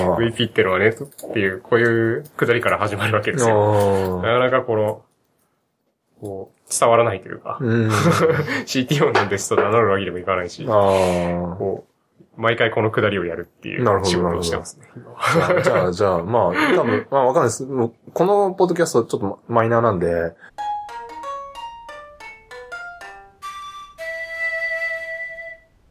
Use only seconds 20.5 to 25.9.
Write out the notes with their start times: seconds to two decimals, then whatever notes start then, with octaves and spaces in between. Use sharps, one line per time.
20.58 G#5
20.89 A#3
21.09 D#4
21.23 C#5
21.55 A#5
21.89 D5
22.20 A4
22.51 B3
22.72 F5
23.01 G3
23.43 D6
23.99 E5